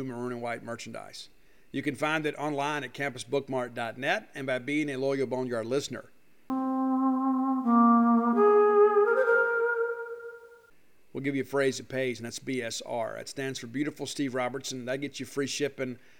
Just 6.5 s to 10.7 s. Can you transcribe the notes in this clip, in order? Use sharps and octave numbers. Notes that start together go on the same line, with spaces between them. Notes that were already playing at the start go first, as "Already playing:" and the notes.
Already playing: C4
A#3
G#4
A#4
C5
A#4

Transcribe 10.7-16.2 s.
We'll give you a phrase that pays, and that's BSR. That stands for Beautiful Steve Robertson. That gets you free shipping